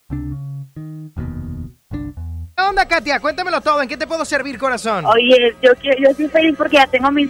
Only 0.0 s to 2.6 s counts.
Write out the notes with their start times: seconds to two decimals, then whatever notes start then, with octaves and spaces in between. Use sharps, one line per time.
0.10 C#2 C3 D4
0.32 C#3
0.76 D#3
1.17 F1 D#2 G#2 B2
1.91 G1 C2 A#2 D4
2.17 E2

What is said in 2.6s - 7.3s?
onda, Katia? Cuéntamelo todo. ¿En qué te puedo servir, corazón? Oye, yo quiero, yo estoy feliz porque ya tengo mis